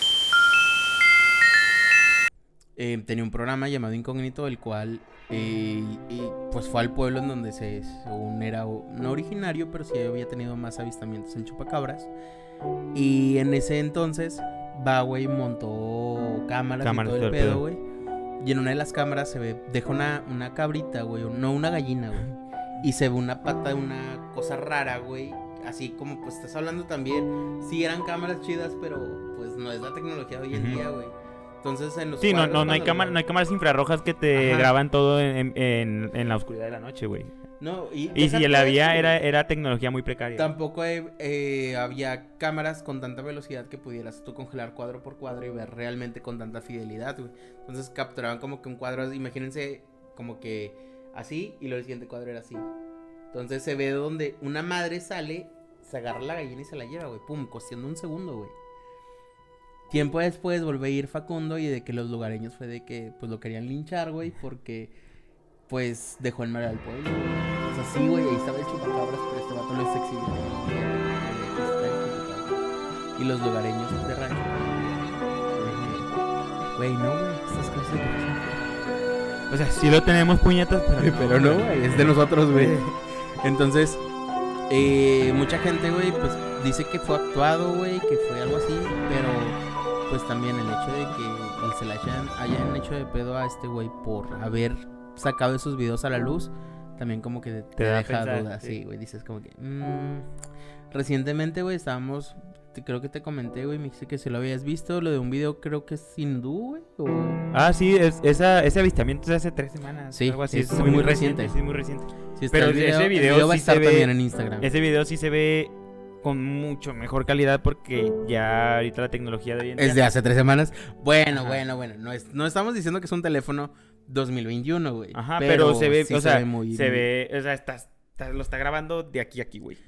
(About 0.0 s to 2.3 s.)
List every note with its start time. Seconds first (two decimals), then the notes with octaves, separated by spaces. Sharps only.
0.02 G7
0.33 F6
0.53 E7
1.01 C7
1.41 A#6
1.54 A6
1.91 E7